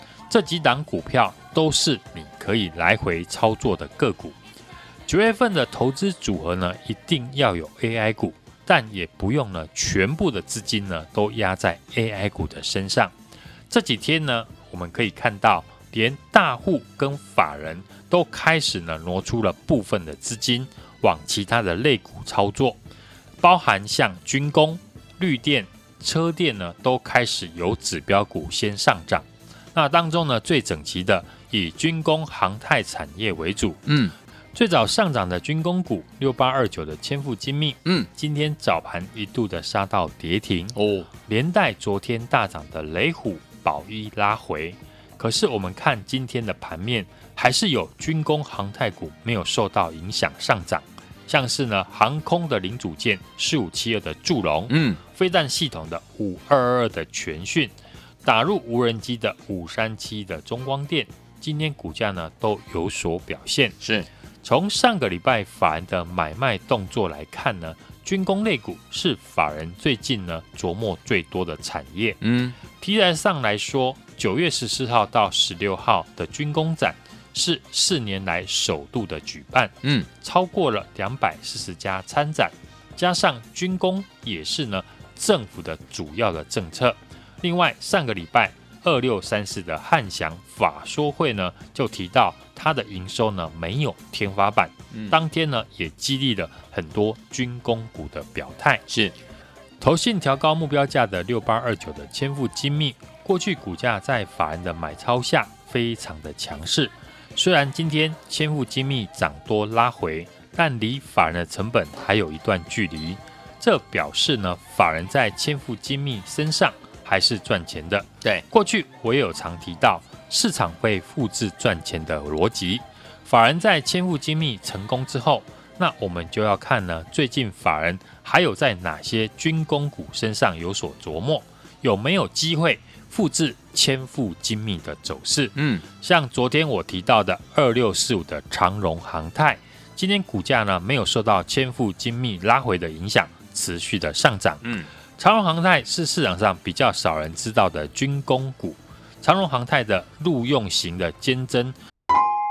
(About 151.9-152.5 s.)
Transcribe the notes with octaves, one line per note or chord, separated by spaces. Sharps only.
B5
G#5 C6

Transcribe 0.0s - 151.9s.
这几档股票都是你可以来回操作的个股。九月份的投资组合呢，一定要有 AI 股，但也不用呢全部的资金呢都压在 AI 股的身上。这几天呢。我们可以看到连大户跟法人都开始呢挪出了部分的资金往其他的类股操作，包含像军工、绿电、车电呢，都开始有指标股先上涨。那当中呢，最整齐的以军工、航太产业为主。嗯，最早上涨的军工股六八二九的千富精密，嗯，今天早盘一度的杀到跌停哦，连带昨天大涨的雷虎、宝一拉回。可是我们看今天的盘面，还是有军工、航太股没有受到影响上涨，像是呢航空的零组件四五七二的祝融，嗯，飞弹系统的五二二的全讯。打入无人机的五三七的中光电，今天股价呢都有所表现。是从上个礼拜法人的买卖动作来看呢，军工类股是法人最近呢琢磨最多的产业。嗯，题材上来说，九月十四号到十六号的军工展是四年来首度的举办，嗯，超过了两百四十家参展，加上军工也是呢政府的主要的政策。另外，上个礼拜二六三四的汉翔法说会呢，就提到它的营收呢没有天花板。嗯，当天呢也激励了很多军工股的表态。是，投信调高目标价的六八二九的千富精密，过去股价在法人的买超下非常的强势。虽然今天千富精密涨多拉回，但离法人的成本还有一段距离。这表示呢，法人在千富精密身上。还是赚钱的。对，过去我也有常提到，市场会复制赚钱的逻辑。法人在千富精密成功之后，那我们就要看呢，最近法人还有在哪些军工股身上有所琢磨，有没有机会复制千富精密的走势？嗯，像昨天我提到的二六四五的长荣航太，今天股价呢没有受到千富精密拉回的影响，持续的上涨。嗯。长荣航太是市场上比较少人知道的军工股。长荣航太的陆用型的坚侦